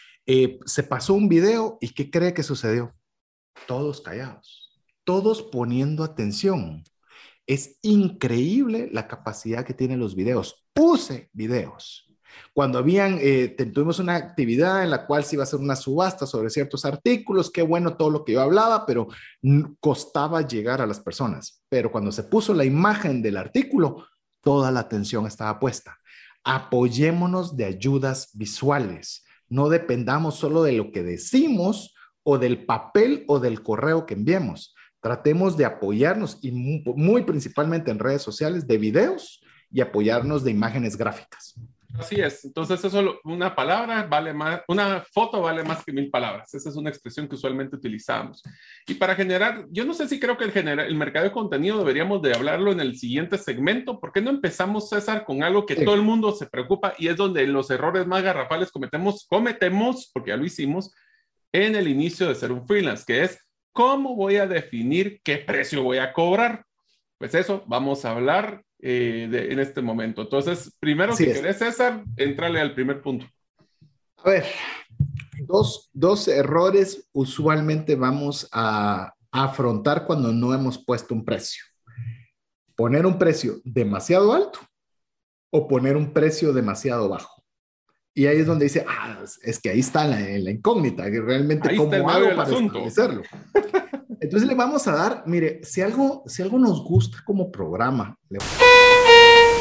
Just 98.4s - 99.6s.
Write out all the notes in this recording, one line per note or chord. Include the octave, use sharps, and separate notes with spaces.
B4
A#4